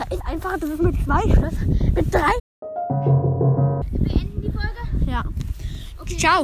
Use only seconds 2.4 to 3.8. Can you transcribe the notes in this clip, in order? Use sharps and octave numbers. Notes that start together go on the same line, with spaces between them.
D#5
F5
C#3 F#5
F#1
F#1
F#1
C#3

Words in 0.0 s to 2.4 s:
Da ist einfach, das ist mit zwei Schlössern. Mit drei.